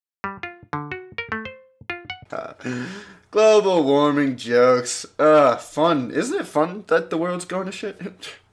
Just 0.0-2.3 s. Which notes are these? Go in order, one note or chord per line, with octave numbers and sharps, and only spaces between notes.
G3
F4
D3
F#4
A#4
A3
C5
F4
F#5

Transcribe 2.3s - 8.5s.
Global warming jokes. Uh, fun. Isn't it fun that the world's going to shit?